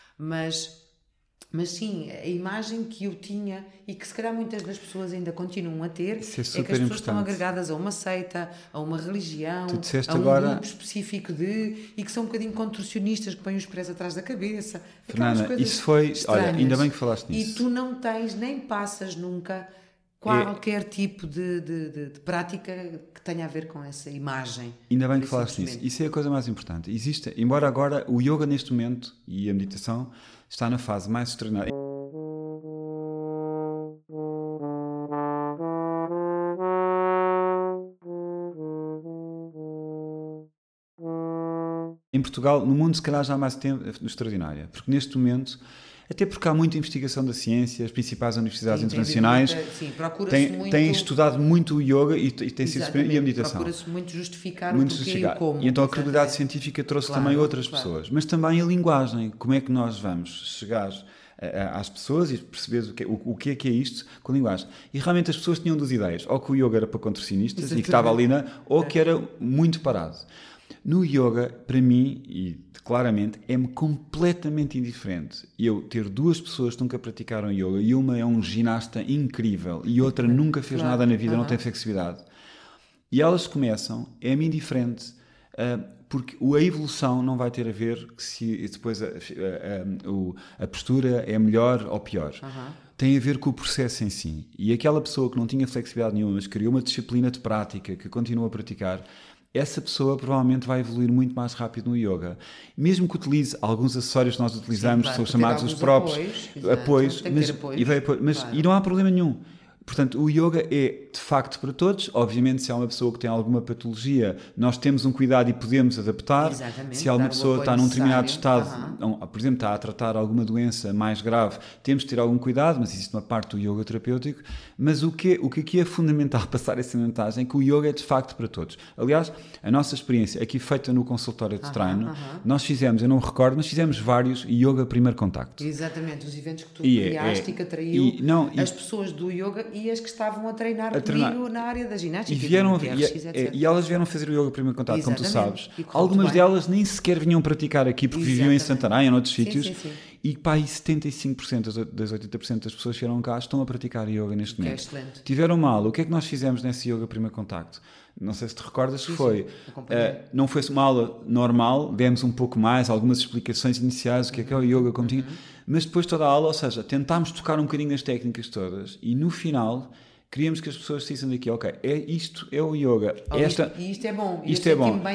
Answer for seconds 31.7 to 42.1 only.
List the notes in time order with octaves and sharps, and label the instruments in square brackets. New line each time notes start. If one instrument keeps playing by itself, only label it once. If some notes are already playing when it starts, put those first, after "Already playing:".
Already playing: [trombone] C#3
D#3
D#3
D#3
D3
D3
E3
F3
F#3
F3
D#3
E3
D#3
E3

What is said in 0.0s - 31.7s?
Mas mas sim, a imagem que eu tinha e que se calhar muitas das pessoas ainda continuam a ter Isso é, é que as pessoas importante. estão agregadas a uma seita, a uma religião, a um agora... grupo específico de e que são um bocadinho contorcionistas que põem os pés atrás da cabeça. Fernanda, isso foi. Olha, ainda bem que falaste nisso. E tu não tens nem passas nunca qualquer é... tipo de, de, de, de, prática que tenha a ver com essa imagem. Ainda bem que falaste nisso. Isso é a coisa mais importante. Existe, embora agora o yoga neste momento e a meditação está na fase mais extraordinária.